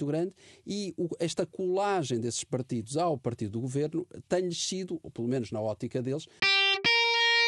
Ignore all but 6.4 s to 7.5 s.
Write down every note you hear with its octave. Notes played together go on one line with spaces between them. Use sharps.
G4
A#4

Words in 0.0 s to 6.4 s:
grande e o, esta colagem desses partidos ao partido do governo tem-lhes sido, ou pelo menos na ótica deles,